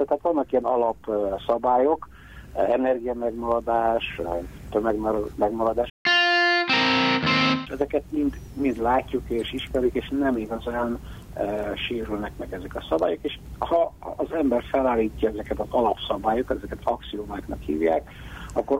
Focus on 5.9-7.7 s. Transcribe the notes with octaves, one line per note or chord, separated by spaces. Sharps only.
F4
C4 A#4
D#2 C4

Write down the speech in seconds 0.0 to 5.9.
tehát vannak ilyen alapszabályok, energia megmaradás, tömeg megmaradás,